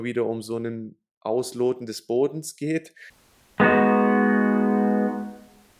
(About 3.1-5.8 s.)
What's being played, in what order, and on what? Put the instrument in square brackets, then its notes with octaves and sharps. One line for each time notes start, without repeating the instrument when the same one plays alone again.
[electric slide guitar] G#3 B3 D#4 F#4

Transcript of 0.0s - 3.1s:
wieder um so einen Ausloten des Bodens geht,